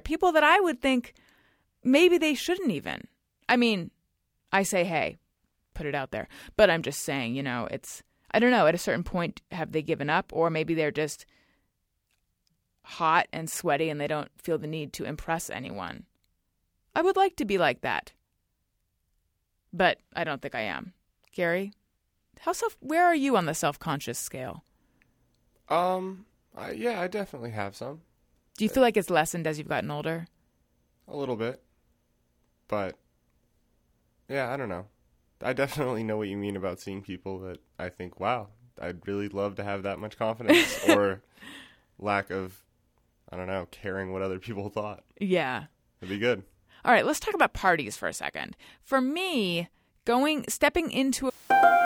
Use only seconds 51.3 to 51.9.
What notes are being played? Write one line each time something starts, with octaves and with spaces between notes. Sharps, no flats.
G5
F5